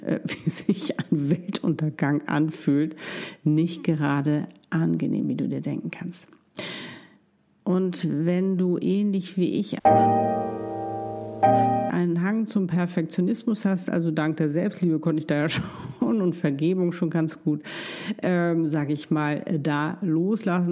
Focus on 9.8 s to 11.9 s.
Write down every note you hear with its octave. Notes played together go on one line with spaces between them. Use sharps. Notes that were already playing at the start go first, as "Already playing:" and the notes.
A2 G3 A#3 D#4 D#5 G5
A#2 G3 C4 D#5 G5